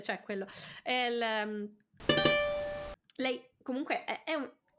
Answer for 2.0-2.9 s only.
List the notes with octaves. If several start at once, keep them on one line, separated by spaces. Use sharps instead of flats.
D5
G5
D5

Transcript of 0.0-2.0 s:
Cioè quello. Il, um,